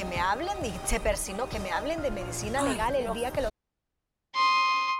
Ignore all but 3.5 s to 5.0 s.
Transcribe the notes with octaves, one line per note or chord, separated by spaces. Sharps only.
C6 D#6